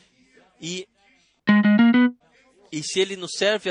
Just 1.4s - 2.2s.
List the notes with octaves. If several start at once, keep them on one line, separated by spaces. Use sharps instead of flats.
G#3
G#3
A#3
B3